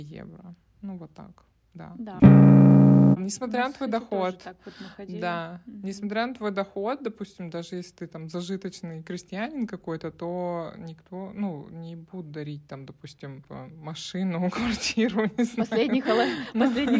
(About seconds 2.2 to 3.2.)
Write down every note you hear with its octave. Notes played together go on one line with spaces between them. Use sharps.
C#3 G3 C#4